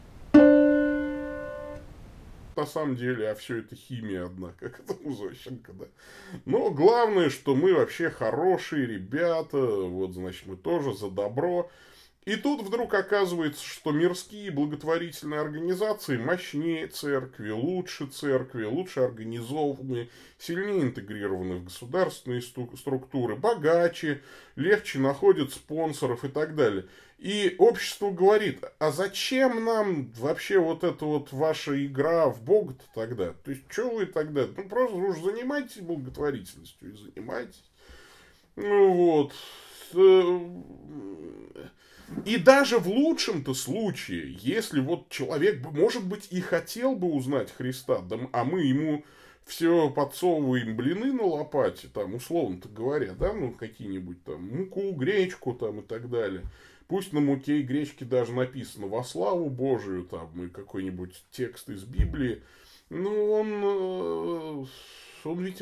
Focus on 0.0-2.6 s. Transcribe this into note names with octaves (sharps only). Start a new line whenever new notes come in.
D4 C5